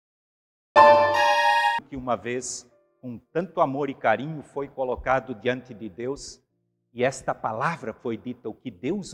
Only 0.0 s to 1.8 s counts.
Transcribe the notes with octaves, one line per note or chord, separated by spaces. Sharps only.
D5 A5 C6
G#5 A#5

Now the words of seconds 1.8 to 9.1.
que uma vez, com tanto amor e carinho, foi colocado diante de Deus. E esta palavra foi dita: o que Deus